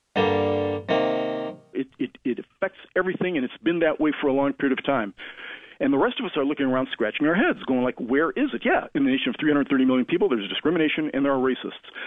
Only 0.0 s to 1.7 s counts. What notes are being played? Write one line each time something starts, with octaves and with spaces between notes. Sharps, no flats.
G2 D3 G3 A#3
C3 D#3 A#3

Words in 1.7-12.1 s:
It, it, it affects everything, and it's been that way for a long period of time. And the rest of us are looking around scratching our heads, going like, where is it? Yeah, in the nation of 330 million people, there's discrimination and there are racists.